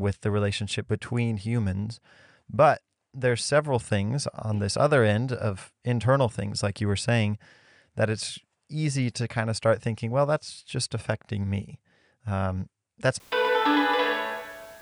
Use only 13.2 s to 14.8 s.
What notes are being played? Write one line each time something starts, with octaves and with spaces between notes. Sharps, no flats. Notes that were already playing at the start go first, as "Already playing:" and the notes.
A3 B4
B4
A4
D4 G#4
B4
B4
A3 C#5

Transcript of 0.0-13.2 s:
with the relationship between humans. But there's several things on this other end of internal things, like you were saying, that it's easy to kind of start thinking, well, that's just affecting me. Um, that's